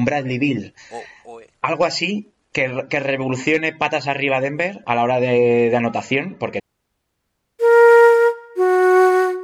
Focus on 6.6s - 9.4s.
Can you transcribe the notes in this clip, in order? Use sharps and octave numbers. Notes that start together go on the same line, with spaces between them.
A#4
F#4